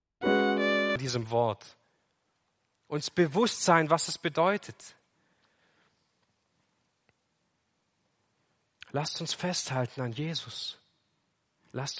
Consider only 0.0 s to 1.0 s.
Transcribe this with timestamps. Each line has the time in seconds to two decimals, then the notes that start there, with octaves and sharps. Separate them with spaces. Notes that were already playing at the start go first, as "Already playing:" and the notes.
0.23 G#3 C#4 F#4 B4 F#5
0.60 D5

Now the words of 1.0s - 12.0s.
diesem Wort. Uns bewusst sein, was es bedeutet. Lasst uns festhalten an Jesus. Lasst